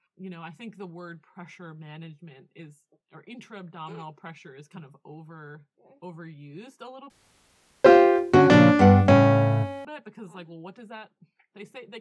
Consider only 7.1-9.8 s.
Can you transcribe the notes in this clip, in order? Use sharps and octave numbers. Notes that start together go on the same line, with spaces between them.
F4 G4 C5
D3 C#4 F#4
A#2 C#3 F3 D4
G2 B3 F#5
A2 C#3 C#4